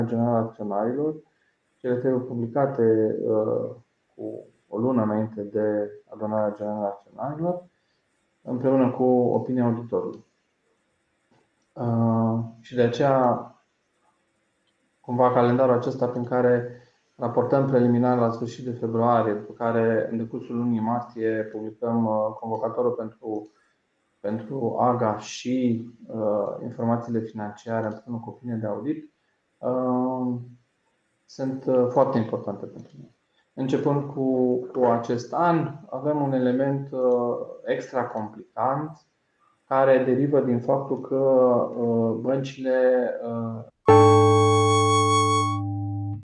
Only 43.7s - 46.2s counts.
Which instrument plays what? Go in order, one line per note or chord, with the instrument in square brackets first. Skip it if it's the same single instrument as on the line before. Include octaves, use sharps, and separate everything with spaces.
[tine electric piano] G#2 D4 G5 [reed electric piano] A4 [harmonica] C#6